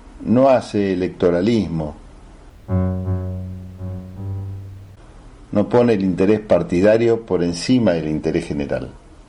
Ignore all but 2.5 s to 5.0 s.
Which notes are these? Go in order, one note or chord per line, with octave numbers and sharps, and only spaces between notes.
F#2
F#2
F#2
G2